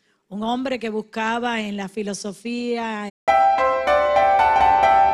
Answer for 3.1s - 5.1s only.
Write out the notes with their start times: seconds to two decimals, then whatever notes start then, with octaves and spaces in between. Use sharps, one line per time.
3.28 E5 G5
3.58 C5 E5
3.87 D5 F#5
4.16 E5 G5
4.39 F#5 A5
4.56 G5
4.61 F#5 A5
4.83 E5 G5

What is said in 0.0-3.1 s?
Un hombre que buscaba en la filosofía,